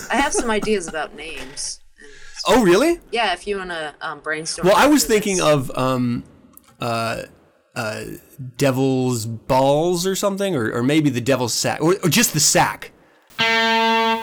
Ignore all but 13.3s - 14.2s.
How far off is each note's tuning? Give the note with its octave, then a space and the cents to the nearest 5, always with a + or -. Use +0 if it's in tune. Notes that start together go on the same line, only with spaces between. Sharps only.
A3 +45